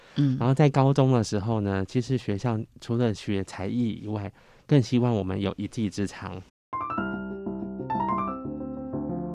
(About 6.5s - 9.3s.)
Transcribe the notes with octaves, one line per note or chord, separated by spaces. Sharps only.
C6
D6
E6
C2 F6
C2
G3
C2
C2
C3
A5
C2 A#5
C2 C6
D6
C4 E6
D2
C4
C4
D2
F3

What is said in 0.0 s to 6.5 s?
嗯，然后在高中的时候呢，其实学校除了学才艺以外，更希望我们有一技之长。